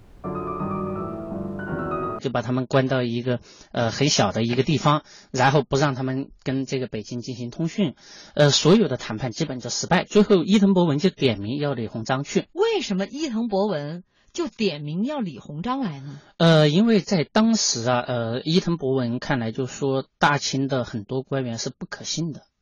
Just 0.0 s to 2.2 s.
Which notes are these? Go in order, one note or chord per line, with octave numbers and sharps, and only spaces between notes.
F#2 D3 F3 D6
D#6
D6
G2 D#3 F#3 D#6
D6
D#6
A2 E3 E6
G2 D3 F3
F#6
E2 C3 D#3 F#3 F6
E6
D#6
A2 D#6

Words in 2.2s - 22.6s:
就把他们关到一个呃很小的一个地方，然后不让他们跟这个北京进行通讯，呃，所有的谈判基本就失败。最后伊藤博文就点名要李鸿章去。为什么伊藤博文就点名要李鸿章来呢？呃，因为在当时啊，呃，伊藤博文看来就说大清的很多官员是不可信的。